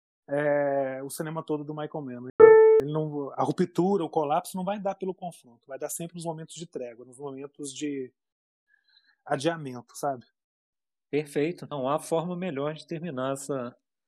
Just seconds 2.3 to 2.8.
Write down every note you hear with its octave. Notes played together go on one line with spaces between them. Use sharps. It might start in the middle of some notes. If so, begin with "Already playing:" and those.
A4